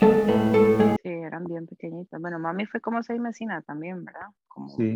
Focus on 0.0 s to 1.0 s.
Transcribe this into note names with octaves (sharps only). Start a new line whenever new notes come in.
G#3 A4
A2 B4
A2 A4
G#3 G#4